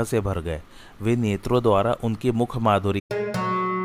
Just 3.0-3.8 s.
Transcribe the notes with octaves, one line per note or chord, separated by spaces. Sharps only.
G#3
F#3